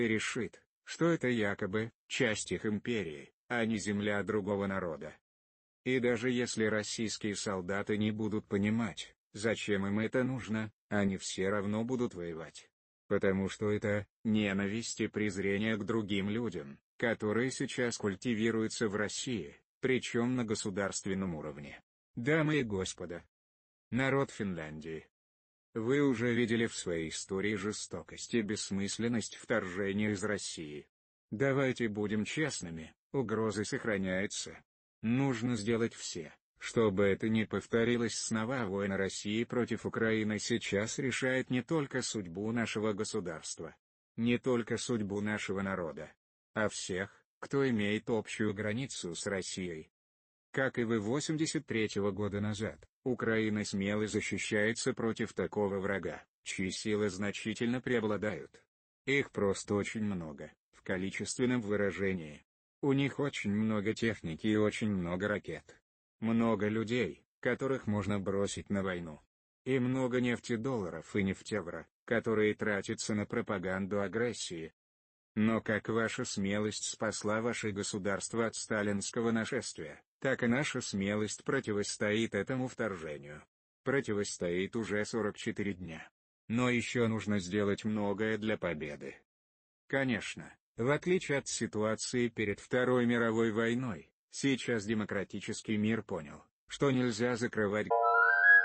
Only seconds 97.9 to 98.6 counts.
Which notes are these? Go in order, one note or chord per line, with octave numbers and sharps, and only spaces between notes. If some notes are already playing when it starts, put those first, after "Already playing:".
Already playing: A#4 D5 F5 G#5 B5
E6
F6
F#6
G6
G#6